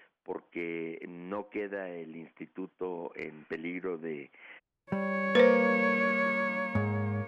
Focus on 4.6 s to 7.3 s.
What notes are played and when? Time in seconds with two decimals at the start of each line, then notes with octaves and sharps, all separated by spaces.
4.92 G3 C#5
5.35 A#3 B4 C5
6.75 G#2